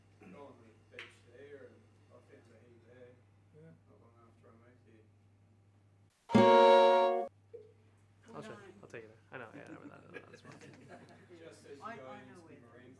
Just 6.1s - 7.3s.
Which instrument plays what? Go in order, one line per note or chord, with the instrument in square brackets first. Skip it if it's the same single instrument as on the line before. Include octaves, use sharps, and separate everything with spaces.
[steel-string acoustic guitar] A#3 F#4 [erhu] A#4 [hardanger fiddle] C#5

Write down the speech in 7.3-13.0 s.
I'll, show, I'll take you there. I know. Yeah, I know where that is. That's fine. Just as you I- go I know into where the that marine is.